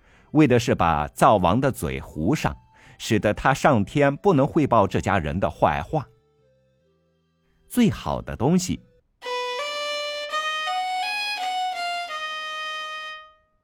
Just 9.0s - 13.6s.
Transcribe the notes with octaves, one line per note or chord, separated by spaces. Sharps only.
B4
D5
D#5
F#5
G#5
F#5
F5
D#5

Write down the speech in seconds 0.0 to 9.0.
为的是把灶王的嘴糊上，使得他上天不能汇报这家人的坏话。最好的东西